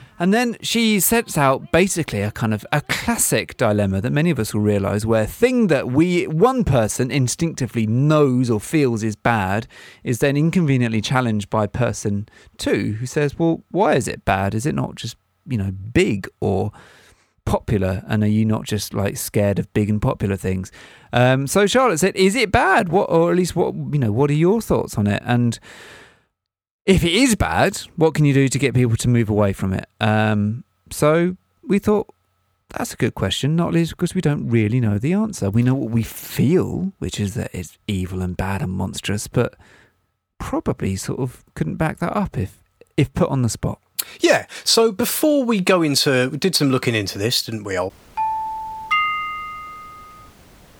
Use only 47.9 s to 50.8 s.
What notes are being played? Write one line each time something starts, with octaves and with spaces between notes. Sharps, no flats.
A5
D#6 C7 F7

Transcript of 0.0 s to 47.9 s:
And then she sets out basically a kind of a classic dilemma that many of us will realize where a thing that we one person instinctively knows or feels is bad is then inconveniently challenged by person two who says, "Well, why is it bad? Is it not just, you know, big or popular? And are you not just like scared of big and popular things? Um, so charlotte said is it bad? What or at least what you know what are your thoughts on it? And if it is bad what can you do to get people to move away from it um, so we thought that's a good question not least because we don't really know the answer we know what we feel which is that it's evil and bad and monstrous but probably sort of couldn't back that up if if put on the spot. Yeah. So before we go into, we did some looking into this, didn't we all?